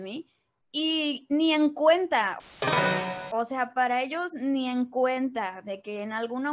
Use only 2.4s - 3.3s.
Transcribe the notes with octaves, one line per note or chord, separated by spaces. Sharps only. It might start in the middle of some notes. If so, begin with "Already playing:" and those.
C3
D#4
B3
F#3